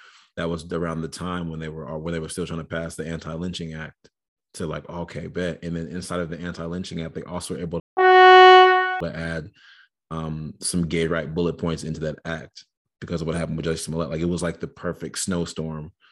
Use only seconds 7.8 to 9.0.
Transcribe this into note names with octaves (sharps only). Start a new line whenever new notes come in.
F#4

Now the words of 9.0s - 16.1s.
to add um, some gay right bullet points into that act because of what happened with Jussie Smollett. Like it was like the perfect snowstorm.